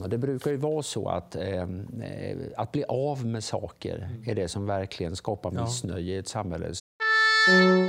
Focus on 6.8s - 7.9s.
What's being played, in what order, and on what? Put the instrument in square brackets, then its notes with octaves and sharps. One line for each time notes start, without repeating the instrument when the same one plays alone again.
[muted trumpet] A4
[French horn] F#3